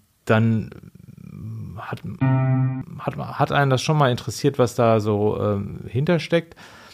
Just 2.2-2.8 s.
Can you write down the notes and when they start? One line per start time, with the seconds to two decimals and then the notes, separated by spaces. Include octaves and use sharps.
2.21 C3